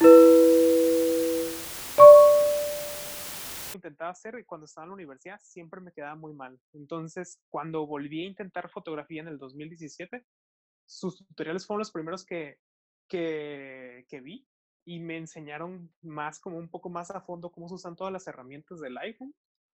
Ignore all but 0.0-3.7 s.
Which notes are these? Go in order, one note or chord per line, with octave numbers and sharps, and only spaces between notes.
E4 B4
D5 C#6